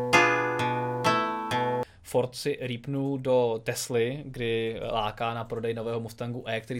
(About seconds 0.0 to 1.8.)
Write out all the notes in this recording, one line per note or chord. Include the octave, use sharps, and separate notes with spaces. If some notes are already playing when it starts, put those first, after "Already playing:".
Already playing: B2
B3 D4 F4 G#4
B2
A3 E4
B2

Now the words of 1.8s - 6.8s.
Ford si rýpnul do Tesly, kdy láká na prodej nového Mustangu E, který